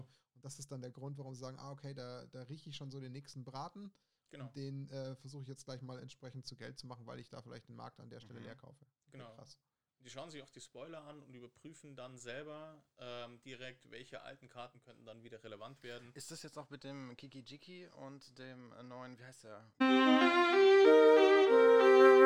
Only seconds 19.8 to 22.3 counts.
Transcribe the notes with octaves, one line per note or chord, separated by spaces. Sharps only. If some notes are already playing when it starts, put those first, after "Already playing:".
Already playing: C4
G4
D#4
F4
G4
D#4 A#4
G4
C4 A#4
G4